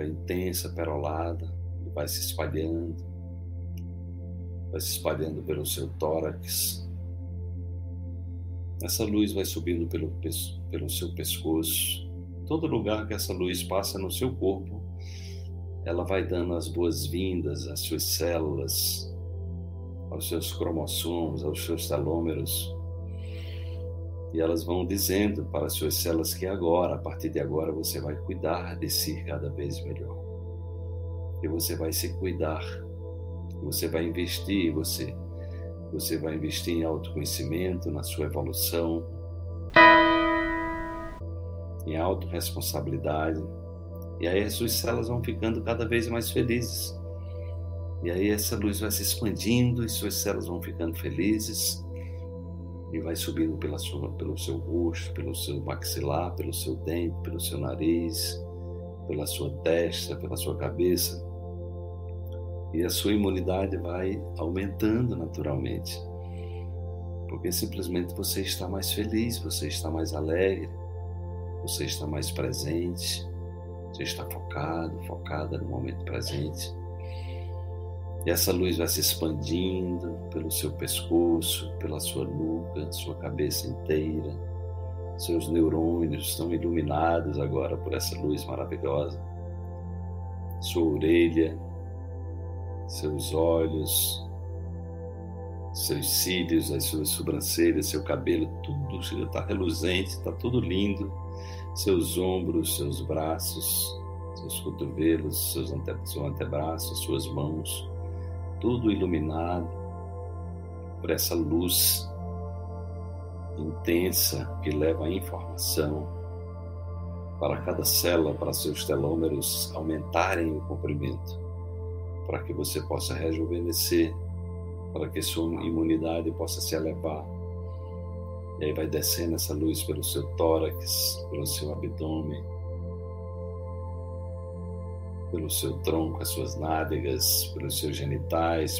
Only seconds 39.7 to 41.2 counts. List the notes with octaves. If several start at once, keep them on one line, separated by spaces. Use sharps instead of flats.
E4 B4 D#5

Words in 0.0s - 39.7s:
intensa, perolada, vai se espalhando, vai se espalhando pelo seu tórax, essa luz vai subindo pelo, pelo seu pescoço. Todo lugar que essa luz passa no seu corpo, ela vai dando as boas-vindas às suas células, aos seus cromossomos, aos seus telômeros. E elas vão dizendo para as suas células que agora, a partir de agora, você vai cuidar de si cada vez melhor. E você vai se cuidar. Você vai investir em você você vai investir em autoconhecimento, na sua evolução,